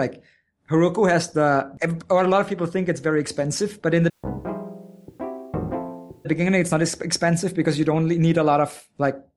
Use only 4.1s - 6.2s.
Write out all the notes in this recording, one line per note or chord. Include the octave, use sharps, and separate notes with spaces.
C2 G#2 B3
F3 G3 D#4 E4 G#4 C5
C4 E4 F#4 G4
A1 F2 D#3 G3 F#4 C5
F3 C4 E4 F4 A4